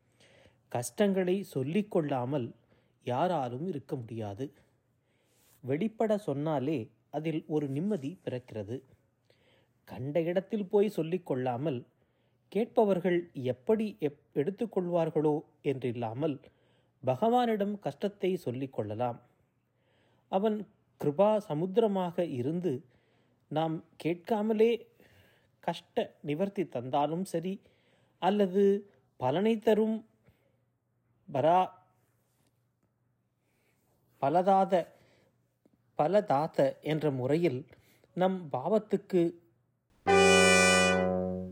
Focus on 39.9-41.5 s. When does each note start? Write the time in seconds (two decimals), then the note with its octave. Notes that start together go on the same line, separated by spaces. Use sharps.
40.07 F#2 G4 B4 D5